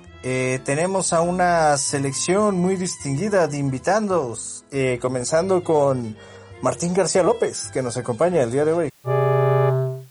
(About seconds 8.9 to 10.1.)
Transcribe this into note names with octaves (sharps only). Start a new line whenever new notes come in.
C3 G#4 D5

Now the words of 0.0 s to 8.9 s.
eh, tenemos a una selección muy distinguida de invitados, eh, comenzando con Martín García López, que nos acompaña el día de hoy.